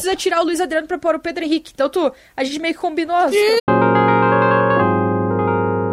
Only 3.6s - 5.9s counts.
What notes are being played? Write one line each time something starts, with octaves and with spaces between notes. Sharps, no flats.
A#2 F#3 C#4 G#4 C5
A#4
G#4
A#4
C5
C#5
C5
C#5
C5
C#5
G#2 F#3 C4 F4 G#4 C5
A#4
G#4
A#4